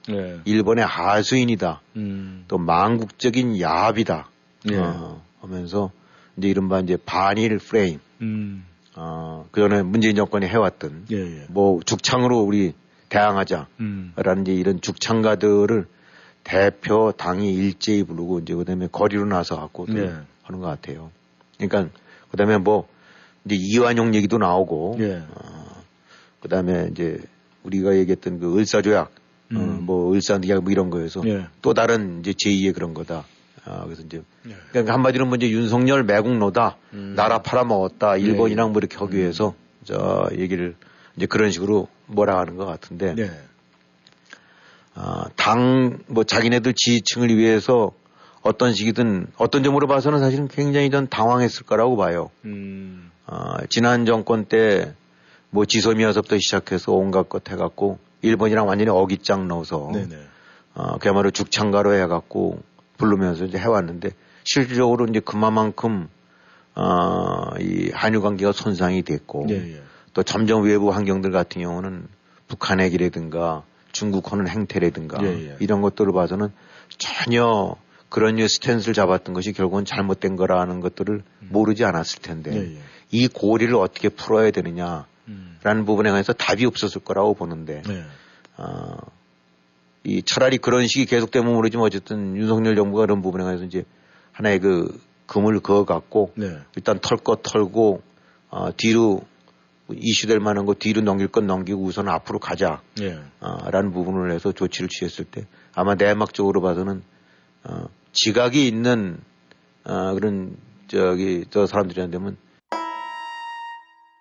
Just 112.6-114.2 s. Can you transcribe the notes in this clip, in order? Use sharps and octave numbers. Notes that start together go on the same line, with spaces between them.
E4 A#5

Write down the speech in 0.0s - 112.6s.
네. 일본의 하수인이다. 음. 또 망국적인 야합이다. 예. 어, 하면서 이제 이른바 이제 반일 프레임. 음. 어, 그 전에 문재인 정권이 해왔던 예, 예. 뭐 죽창으로 우리 대항하자라는 음. 이제 이런 죽창가들을 대표 당이 일제히 부르고 이제 그다음에 거리로 나서 갖고 또 네. 하는 것 같아요. 그러니까 그다음에 뭐 이제 이완용 얘기도 나오고 예. 어, 그다음에 이제 우리가 얘기했던 그 을사조약 어, 음. 뭐 을사늑약 뭐 이런 거에서 예. 또 다른 이제 제2의 그런 거다. 아, 그래서 이제 예. 그러니까 한마디로 뭐 이제 윤석열 매국노다. 음. 나라 팔아먹었다. 일본이랑 예. 뭐 이렇게 하기 위해서 저 얘기를 이제 그런 식으로 뭐라 하는 것 같은데 네. 아, 당, 뭐 자기네들 지지층을 위해서 어떤 식이든 어떤 점으로 봐서는 사실은 굉장히 전 당황했을 거라고 봐요. 음. 아, 지난 정권 때뭐 지소미아서부터 시작해서 온갖 것 해갖고 일본이랑 완전히 어깃장 넣어서 네네. 어, 그야말로 죽창가로 해갖고 부르면서 이제 해왔는데 실질적으로 이제 그만큼 어, 이 한일 관계가 손상이 됐고 예, 예. 또 점점 외부 환경들 같은 경우는 북한 핵이라든가 중국 하는 행태라든가 예, 예. 이런 것들을 봐서는 전혀 그런 류의 스탠스를 잡았던 것이 결국은 잘못된 거라는 것들을 모르지 않았을 텐데 음. 예, 예. 이 고리를 어떻게 풀어야 되느냐라는 음. 부분에 관해서 답이 없었을 거라고 보는데 네. 어, 이 차라리 그런 식이 계속되면 모르지만 어쨌든 윤석열 정부가 그런 부분에 관해서 이제 하나의 그 금을 그어 갖고 네. 일단 털것 털고 어, 뒤로 이슈될 만한 거 뒤로 넘길 건 넘기고 우선 앞으로 가자. 예. 어, 라는 부분을 해서 조치를 취했을 때 아마 내막적으로 봐서는 어, 지각이 있는 어, 그런 저기 저 사람들이한테면